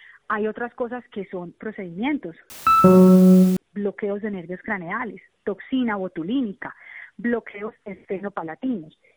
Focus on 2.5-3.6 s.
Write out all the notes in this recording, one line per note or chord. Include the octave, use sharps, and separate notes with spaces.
E6
F#3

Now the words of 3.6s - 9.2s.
bloqueos de nervios craneales, toxina botulínica, bloqueos esternopalatinos